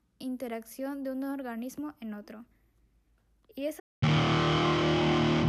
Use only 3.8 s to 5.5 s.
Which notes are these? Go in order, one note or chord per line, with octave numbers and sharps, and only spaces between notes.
D#2 A#2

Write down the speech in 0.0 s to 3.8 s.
interacción de un organismo en otro. Y es